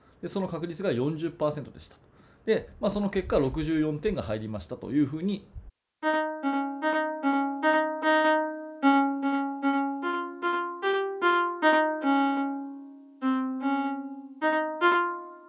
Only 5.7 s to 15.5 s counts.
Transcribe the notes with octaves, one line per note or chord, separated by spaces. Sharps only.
D#4
C#4
D#4
C#4
D#4
D#4
C#4
C#4
C#4
F4
F4
G4
F4
D#4
C#4
C4
C#4
D#4
F4